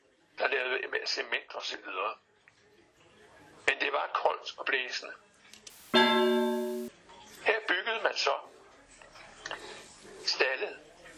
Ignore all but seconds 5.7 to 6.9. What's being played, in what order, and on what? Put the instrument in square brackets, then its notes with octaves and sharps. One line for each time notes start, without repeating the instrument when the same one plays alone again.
[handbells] A#3 F#4 D#5 A5 G#6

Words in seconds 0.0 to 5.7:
der lavede med cement og så videre. Men det var koldt og blæsende.